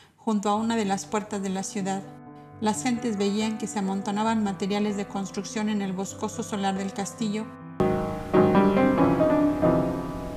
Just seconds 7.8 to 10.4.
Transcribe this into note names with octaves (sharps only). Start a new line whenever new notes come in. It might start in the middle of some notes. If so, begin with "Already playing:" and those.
Already playing: G#2 D#3 F#3
G#2 D#3 F#3
G3
C4
F2 C3 E3 C#4
D#4
D4
F2 C3 E3 D#4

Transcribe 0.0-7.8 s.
junto a una de las puertas de la ciudad, las gentes veían que se amontonaban materiales de construcción en el boscoso solar del castillo